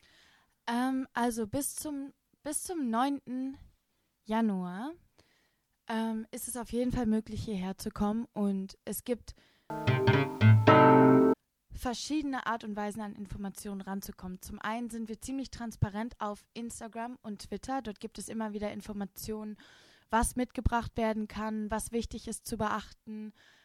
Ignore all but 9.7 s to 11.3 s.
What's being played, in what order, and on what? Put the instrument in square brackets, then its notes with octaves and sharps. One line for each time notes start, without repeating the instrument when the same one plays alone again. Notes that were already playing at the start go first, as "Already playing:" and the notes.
Already playing: [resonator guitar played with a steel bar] D#3 A3
[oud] C3
C3
C#3
A2
[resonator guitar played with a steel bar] A2 F#3 A3 D#4 A4 [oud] C3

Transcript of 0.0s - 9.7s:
Ähm, also bis zum, bis zum 9. Januar ähm, ist es auf jeden Fall möglich, hierher zu kommen. Und es gibt